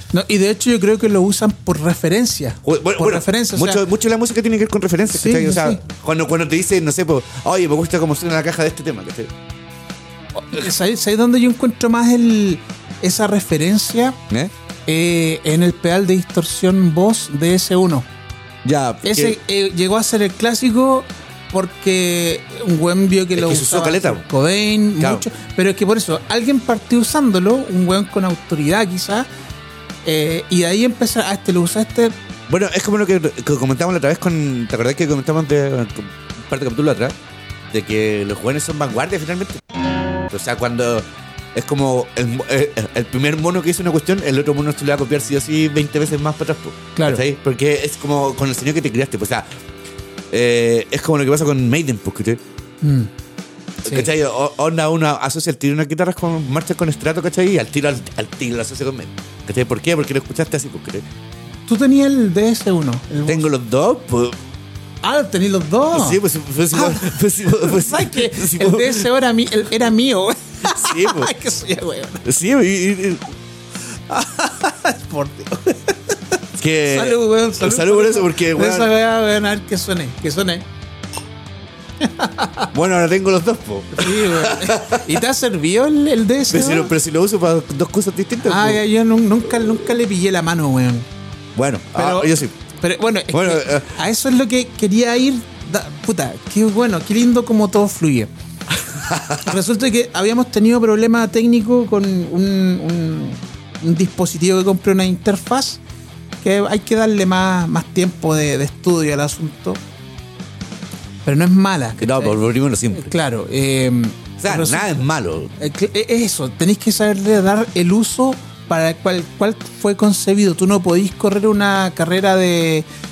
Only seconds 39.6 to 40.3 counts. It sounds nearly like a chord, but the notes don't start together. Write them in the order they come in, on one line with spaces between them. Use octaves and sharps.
A#3 F2 D#3 F#3 D3